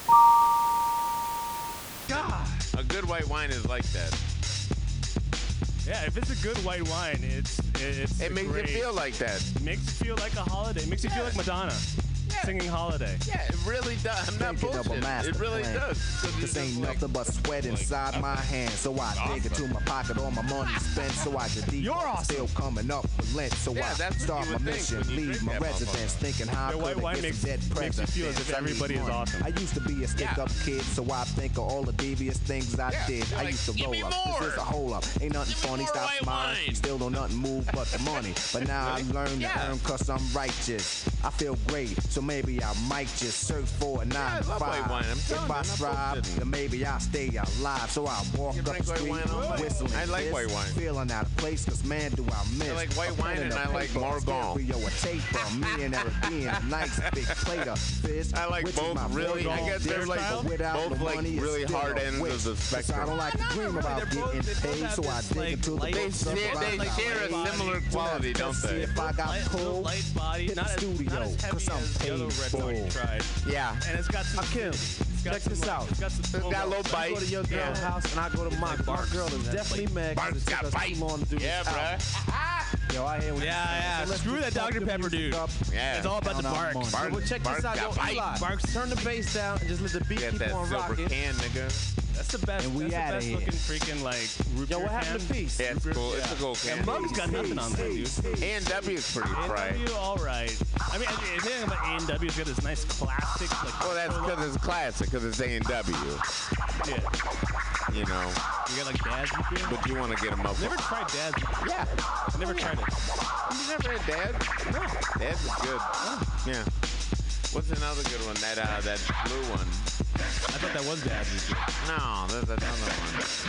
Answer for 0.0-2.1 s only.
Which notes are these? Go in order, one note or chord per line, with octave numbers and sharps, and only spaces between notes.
A#5 D6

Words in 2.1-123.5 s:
God. A good white wine is like that. Yeah, if it's a good white wine, it's it's It makes great. it feel like that. makes you feel like a holiday. It makes you feel like Madonna singing holiday. Yeah, it really does. I'm not Thinking bullshit. It really plan. does. 'Cause it's This ain't like- nothing but sweat inside my hands. So I dig into my pocket, all my money spent. So I get deep. You're awesome. Still coming up with lint. So Yeah, I that's start my mission. when Leave my residence thinking how The I white could wine get makes- some dead makes you feel as if presidents. I need everybody is awesome. I used to be a stick up kid, so I think of all the devious things I Yeah, did. you're I used to roll up. more." This is a hole up. Ain't nothing funny. more Stop white smiling. Still don't nothing move but the money. But now I Really? learned to earn cause I'm righteous. I feel great, so maybe I might just search for a nine yeah, to five. Wine. I'm telling if you, I I'm not strive, bullshitting. then maybe I'll stay alive. So I walk You up the street, wine all night? whistling. I like this, white wine. Feeling out of place, cause man, do I miss. I like white wine pen and a I like paper, Morgon. a taper, me and Eric being a nice big plate of fish. I like which both really- I guess they're like both the like really still hard a ends of waste. the 'Cause I don't like to dream about getting paid, so I this, dig into the light- They share, they life. share a similar quality, don't See they? if I got light, little pulled. light body, hit not the as, studio, not as heavy 'cause I'm as the red dog you tried. Yeah. And it's got some Akim, check some, this like- out. It's got some It's got a little bite. go to your girl's Yeah. house and I go to my, my girl is definitely mad because it got took us bite. too long to do Yeah, this. Bruh. Yo, I hear what Yeah, you're saying. yeah. So Screw that Dr. Pepper dude. up. Yeah. It's all about the Count out Barq's. Bark- Well, check Barq's this out, got yo, bite. Eli. Barq's. Turn the bass down and just let the beat Get keep that on silver rocking. can, nigga. That's the best. And we that's the best looking freaking like root Yo, beer what happened to can. peace? Yeah, it's cool. It's a cool can. And Mug's got nothing on there, dude. A and W is pretty fried. A&W, all right. I mean, the thing about A&W is got this nice classic, like. Well, that's because it's classic, because it's A and W. yeah. You know, You got like Dad's root beer. but you want to get them up. Never tried Dad's. Yeah. I never tried it. You never had Dad? No. Dad's is good. Yeah. What's another good one? That uh, that blue one. I thought that was Dad's root beer. No, there's another one.